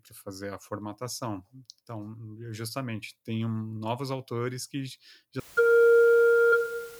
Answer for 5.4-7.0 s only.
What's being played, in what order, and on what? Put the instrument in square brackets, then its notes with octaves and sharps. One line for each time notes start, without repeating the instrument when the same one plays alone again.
[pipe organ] A#4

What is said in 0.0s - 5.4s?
para fazer a formatação. Então, justamente, tem um, novos autores que já